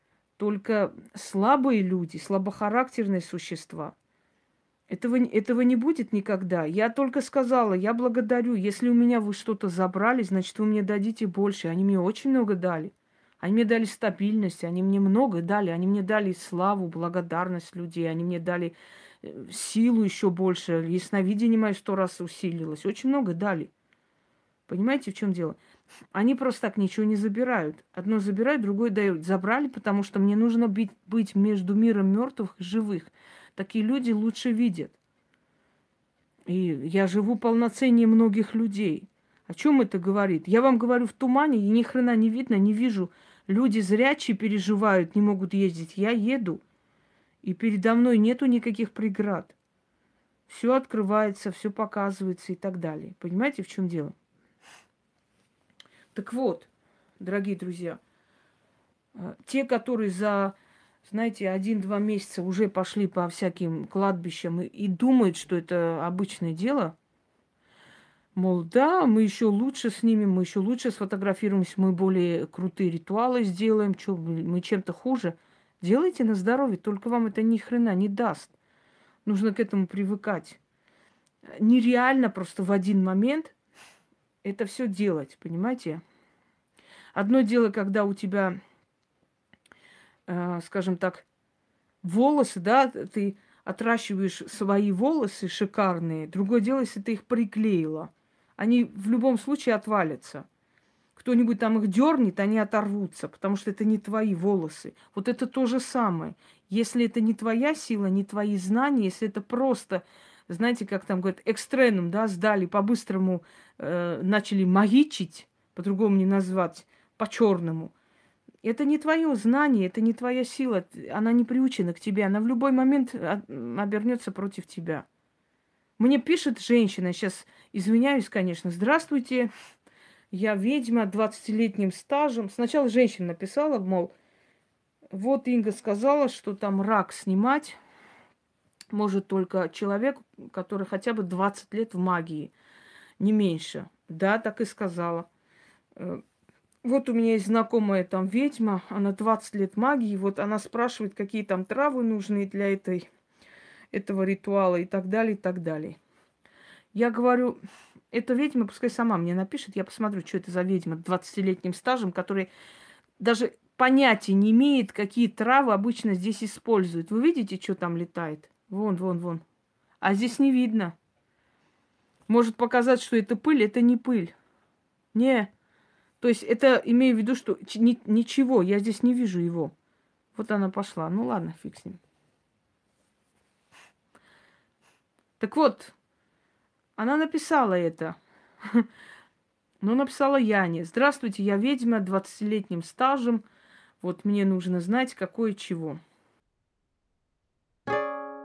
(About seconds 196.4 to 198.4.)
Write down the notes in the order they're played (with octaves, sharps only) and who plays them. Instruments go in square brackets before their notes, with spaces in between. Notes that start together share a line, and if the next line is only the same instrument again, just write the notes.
[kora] C#4
G#4
D5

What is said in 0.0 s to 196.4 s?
только слабые люди, слабохарактерные существа. Этого, этого не будет никогда. Я только сказала, я благодарю. Если у меня вы что-то забрали, значит, вы мне дадите больше. Они мне очень много дали. Они мне дали стабильность, они мне много дали, они мне дали славу, благодарность людей, они мне дали э, силу еще больше, ясновидение мое сто раз усилилось, очень много дали. Понимаете, в чем дело? Они просто так ничего не забирают. Одно забирают, другое дают. Забрали, потому что мне нужно быть, быть между миром мертвых и живых. Такие люди лучше видят. И я живу полноценнее многих людей. О чем это говорит? Я вам говорю в тумане, и ни хрена не видно, не вижу Люди зрячие переживают, не могут ездить. Я еду, и передо мной нету никаких преград. Все открывается, все показывается и так далее. Понимаете, в чем дело? Так вот, дорогие друзья, э, те, которые за, знаете, один-два месяца уже пошли по всяким кладбищам и, и думают, что это обычное дело, Мол, да, мы еще лучше снимем, мы еще лучше сфотографируемся, мы более крутые ритуалы сделаем, что мы чем-то хуже. Делайте на здоровье, только вам это ни хрена не даст. Нужно к этому привыкать. Нереально просто в один момент это все делать, понимаете? Одно дело, когда у тебя, э, скажем так, волосы, да, ты отращиваешь свои волосы шикарные. Другое дело, если ты их приклеила– они в любом случае отвалятся. Кто-нибудь там их дернет, они оторвутся, потому что это не твои волосы. Вот это то же самое. Если это не твоя сила, не твои знания, если это просто, знаете, как там говорят, экстренум, да, сдали, по-быстрому э, начали магичить, по-другому не назвать, по-черному. Это не твое знание, это не твоя сила, она не приучена к тебе, она в любой момент обернется против тебя. Мне пишет женщина, сейчас извиняюсь, конечно, здравствуйте, я ведьма 20-летним стажем. Сначала женщина написала, мол, вот Инга сказала, что там рак снимать может только человек, который хотя бы 20 лет в магии, не меньше. Да, так и сказала. Э, вот у меня есть знакомая там ведьма, она 20 лет магии, вот она спрашивает, какие там травы нужны для этой этого ритуала и так далее, и так далее. Я говорю, эта ведьма пускай сама мне напишет, я посмотрю, что это за ведьма 20-летним стажем, который даже понятия не имеет, какие травы обычно здесь используют. Вы видите, что там летает? Вон, вон, вон. А здесь не видно. Может показать, что это пыль, это не пыль. Не. То есть это имею в виду, что ни, ничего, я здесь не вижу его. Вот она пошла. Ну ладно, фиг с ним. Так вот, она написала это. Ну, написала Яне. Здравствуйте, я ведьма 20-летним стажем. Вот мне нужно знать, какое чего.